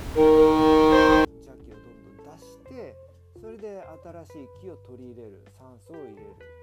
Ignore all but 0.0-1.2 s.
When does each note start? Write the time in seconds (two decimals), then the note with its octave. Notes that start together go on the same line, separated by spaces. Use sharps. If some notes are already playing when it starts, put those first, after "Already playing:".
0.15 D#3 A#4
0.91 C5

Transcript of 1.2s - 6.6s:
邪気をどんどん出してそれで新しい気を取り入れる酸素を入れる。